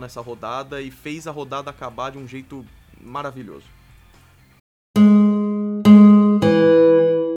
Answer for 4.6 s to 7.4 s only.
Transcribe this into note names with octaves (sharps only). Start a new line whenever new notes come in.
G#3
G#3
E3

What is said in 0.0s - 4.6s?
nessa rodada e fez a rodada acabar de um jeito maravilhoso.